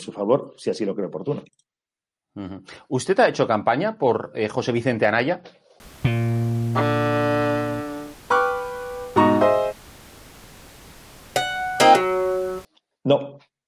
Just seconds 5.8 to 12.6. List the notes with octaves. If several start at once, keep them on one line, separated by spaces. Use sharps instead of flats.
A#2
D3
B4 G5 C#6 D6 F6 F#6
G#2 B2 D#4 F#4 A#5 C#6
G#4 C5 D#5 E5
F#5
A#3 C4 D#4 F4
F#3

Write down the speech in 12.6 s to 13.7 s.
No,